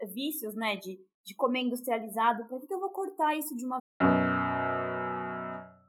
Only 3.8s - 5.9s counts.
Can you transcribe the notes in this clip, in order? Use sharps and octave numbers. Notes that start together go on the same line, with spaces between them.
F#2 B2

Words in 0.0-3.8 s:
vícios, né, de, de comer industrializado, por que, que eu vou cortar isso de uma